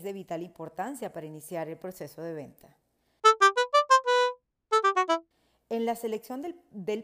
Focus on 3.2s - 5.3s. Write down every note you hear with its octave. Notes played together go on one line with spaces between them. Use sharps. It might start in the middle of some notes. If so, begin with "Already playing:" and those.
A4
G4
B4
D5
C5
B4
A4
G4
F#4
E4